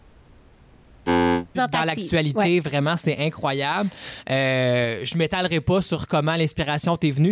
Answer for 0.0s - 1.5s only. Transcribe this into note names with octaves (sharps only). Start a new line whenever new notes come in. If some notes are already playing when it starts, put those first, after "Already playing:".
F2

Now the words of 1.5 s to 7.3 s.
l'actualité. Ouais. Vraiment, c'est incroyable. Euh, je m'étalerai pas sur comment l'inspiration t'est venue.